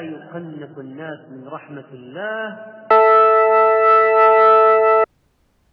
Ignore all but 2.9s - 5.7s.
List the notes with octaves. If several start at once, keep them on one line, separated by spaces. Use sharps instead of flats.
A4 E5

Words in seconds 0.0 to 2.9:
يقنط الناس من رحمة الله